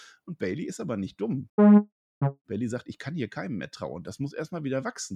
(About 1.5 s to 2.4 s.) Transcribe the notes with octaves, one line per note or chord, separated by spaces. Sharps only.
G#3
C#3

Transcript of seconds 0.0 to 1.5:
Und Bailey ist aber nicht dumm.